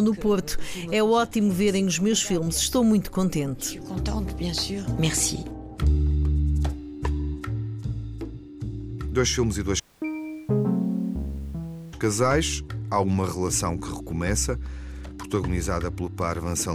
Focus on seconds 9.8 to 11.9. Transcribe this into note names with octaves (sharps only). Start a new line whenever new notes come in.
D#4 D7
C3 G#3 G#4
F#3 A3 C4
C#2
E3